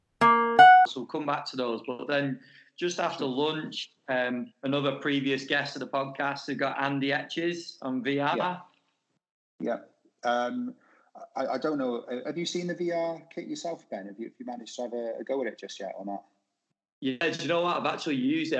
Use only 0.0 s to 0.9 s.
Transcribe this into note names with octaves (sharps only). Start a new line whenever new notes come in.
A#3
F#5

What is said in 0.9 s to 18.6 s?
So we'll come back to those. But then just after lunch, um, another previous guest of the podcast, we've got Andy Etches on VR. Yeah. yeah. Um, I, I, don't know. Have you seen the VR kit yourself, Ben? Have you, have you managed to have a, a, go at it just yet or not? Yeah, do you know what? I've actually used it.